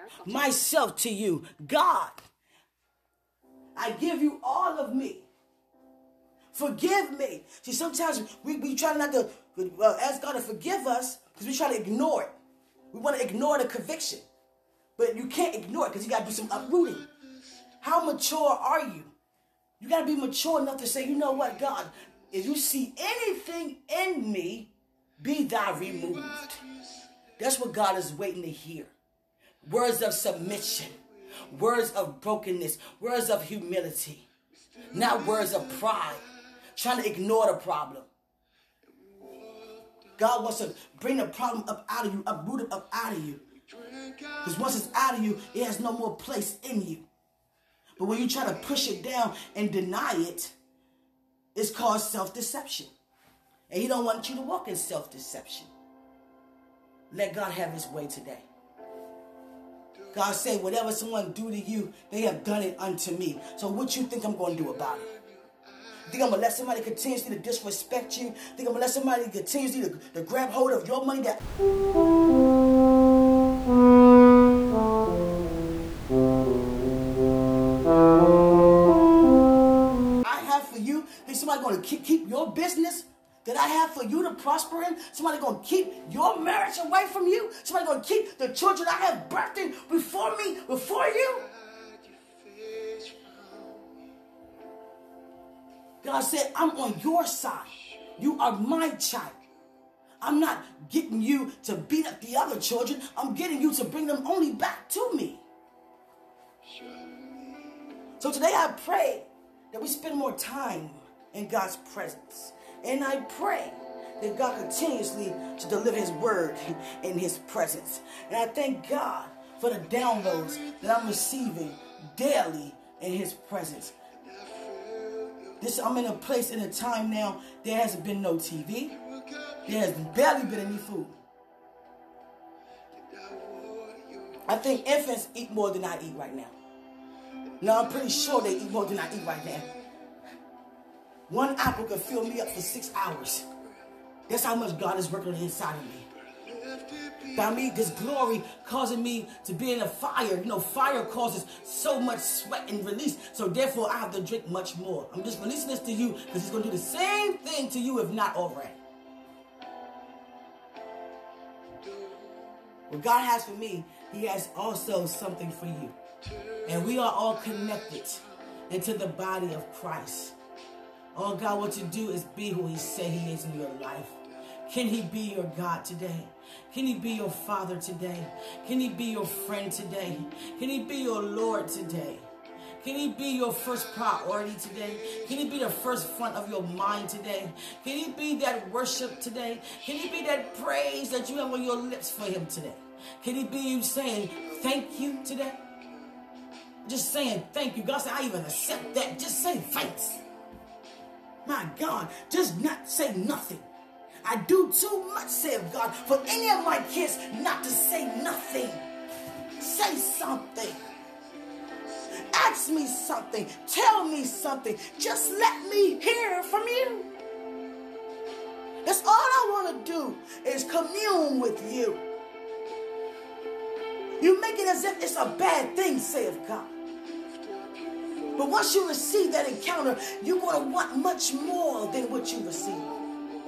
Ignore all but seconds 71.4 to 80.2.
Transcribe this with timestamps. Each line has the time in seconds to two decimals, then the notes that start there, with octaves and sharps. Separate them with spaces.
71.59 G4
71.95 E4
72.29 C4
73.68 B3
74.72 A3
75.06 F3
75.41 E3
76.10 C3
76.45 B2
76.79 C3
77.14 C3
77.84 E3
78.18 F3
78.53 F3
78.88 E4
79.23 C4
79.91 B3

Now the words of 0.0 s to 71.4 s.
myself to you. God, I give you all of me. Forgive me. See, sometimes we, we try not to uh, ask God to forgive us because we try to ignore it. We want to ignore the conviction. But you can't ignore it because you got to do some uprooting. How mature are you? You got to be mature enough to say, you know what, God, if you see anything in me, be thou removed. That's what God is waiting to hear. Words of submission, words of brokenness, words of humility, not words of pride, trying to ignore the problem. God wants to bring the problem up out of you, uproot it up out of you. Because once it's out of you, it has no more place in you. But when you try to push it down and deny it, it's called self-deception. And he don't want you to walk in self-deception. Let God have his way today. God said, whatever someone do to you, they have done it unto me. So what you think I'm going to do about it? Think I'm going to let somebody continuously to disrespect you? Think I'm going to let somebody continuously to, to grab hold of your money that